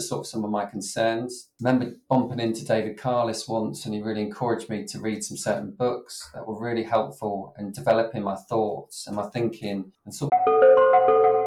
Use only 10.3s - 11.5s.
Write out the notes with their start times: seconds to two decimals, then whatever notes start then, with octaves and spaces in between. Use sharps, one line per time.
10.32 F#5
10.47 A4
10.62 C5
10.77 C6
10.93 F#5
11.08 A4
11.24 F#5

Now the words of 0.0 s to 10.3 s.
sort of some of my concerns. I remember bumping into David Carless once and he really encouraged me to read some certain books that were really helpful in developing my thoughts and my thinking and sort